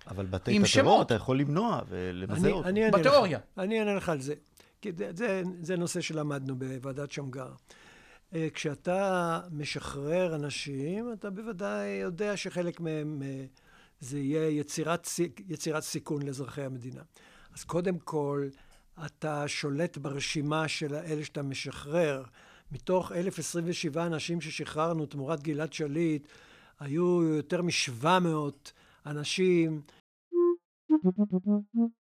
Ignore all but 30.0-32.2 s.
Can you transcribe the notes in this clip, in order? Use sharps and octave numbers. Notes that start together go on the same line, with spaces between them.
F4
D#4
F#3
G#3
F#3
G#3
A#3